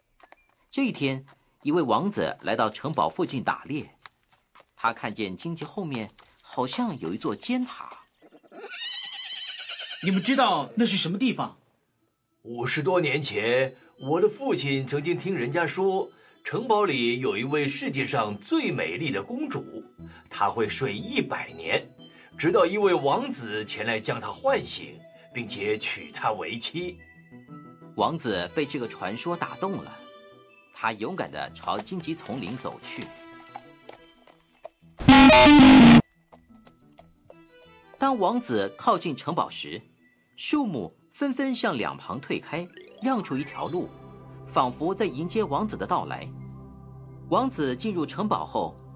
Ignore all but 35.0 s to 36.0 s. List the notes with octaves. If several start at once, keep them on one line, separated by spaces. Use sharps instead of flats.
C4 G#5
D#5 A5
D4
C4 D#4
D3 A#3